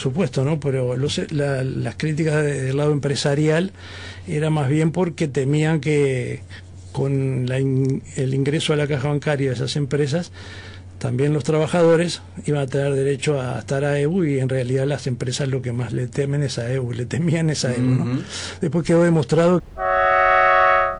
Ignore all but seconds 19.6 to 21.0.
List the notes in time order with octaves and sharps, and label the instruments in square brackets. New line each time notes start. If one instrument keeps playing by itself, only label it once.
[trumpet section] F#4 C#5 D#5 E5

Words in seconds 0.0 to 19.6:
supuesto, ¿no? Pero los, la, las críticas del lado empresarial era más bien porque temían que con la in, el ingreso a la caja bancaria de esas empresas también los trabajadores iban a tener derecho a estar a EU y en realidad las empresas lo que más le temen es a EU, le temían es a EU. ¿no? Uh -huh. Después quedó demostrado